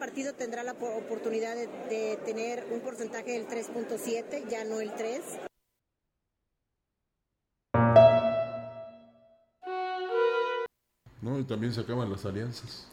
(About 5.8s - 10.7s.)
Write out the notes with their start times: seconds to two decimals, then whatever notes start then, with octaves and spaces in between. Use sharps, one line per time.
7.74 A#2
7.96 E5
9.64 F#4
10.11 A#4 B4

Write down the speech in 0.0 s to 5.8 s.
partido tendrá la oportunidad de, de tener un porcentaje del 3.7, ya no el 3.